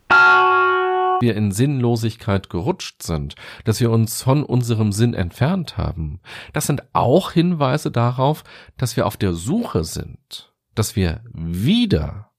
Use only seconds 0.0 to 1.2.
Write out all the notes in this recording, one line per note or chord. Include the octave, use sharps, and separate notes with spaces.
F#4 G#5 A5 F6